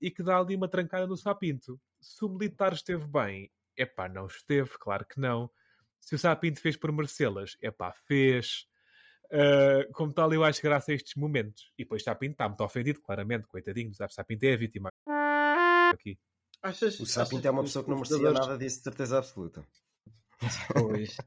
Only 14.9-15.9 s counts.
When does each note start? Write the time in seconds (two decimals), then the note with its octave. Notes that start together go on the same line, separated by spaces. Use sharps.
15.09 D4
15.56 F4